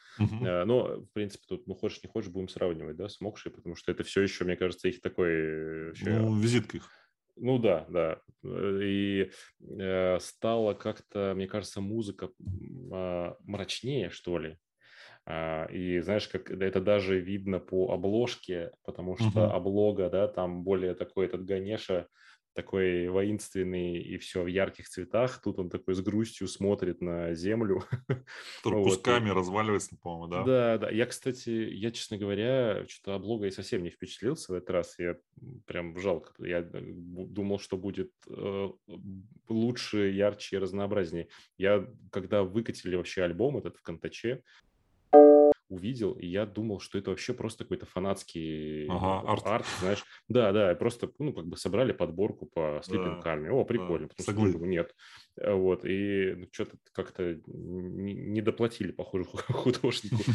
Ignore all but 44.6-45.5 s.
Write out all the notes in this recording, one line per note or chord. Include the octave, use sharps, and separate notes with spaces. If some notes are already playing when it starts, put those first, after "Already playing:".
D4 A4 D5 F#5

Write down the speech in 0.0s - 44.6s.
Uh-huh. Но, в принципе, тут, ну, хочешь не хочешь, будем сравнивать, да, с Мокшей, потому что это все еще, мне кажется, их такой... Э, вообще... Ну, визитка их. Ну да, да. И э, стала как-то, мне кажется, музыка э, мрачнее, что ли. А, и знаешь, как это даже видно по обложке, потому что uh-huh. облога, да, там более такой этот Ганеша, такой воинственный и все в ярких цветах. Тут он такой с грустью смотрит на землю. Который вот. кусками разваливается, по-моему, да? Да, да. Я, кстати, я, честно говоря, что-то облогой совсем не впечатлился в этот раз. Я прям жалко. Я думал, что будет э, лучше, ярче и разнообразнее. Я, когда выкатили вообще альбом этот в Контаче,